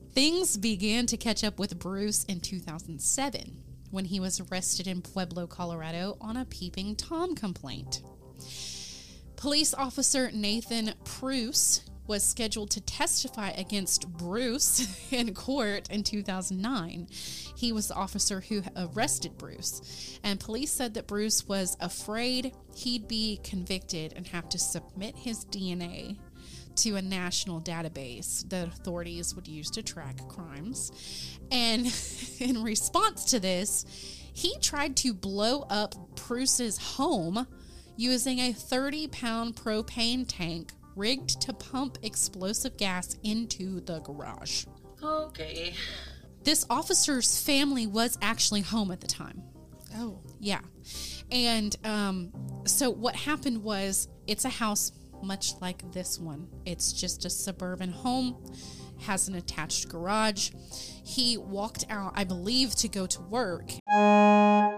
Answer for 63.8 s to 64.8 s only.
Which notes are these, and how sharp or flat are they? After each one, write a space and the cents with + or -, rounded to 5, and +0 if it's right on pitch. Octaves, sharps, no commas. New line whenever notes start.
G#3 +0 G#5 +0